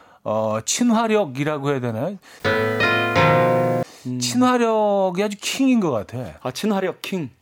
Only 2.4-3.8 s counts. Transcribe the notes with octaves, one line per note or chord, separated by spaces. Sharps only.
A2 B3
F4 D#5
B2 D#3 F3